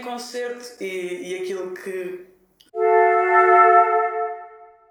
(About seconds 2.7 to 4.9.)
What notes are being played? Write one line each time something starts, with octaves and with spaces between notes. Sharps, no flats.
F#4 A4 F5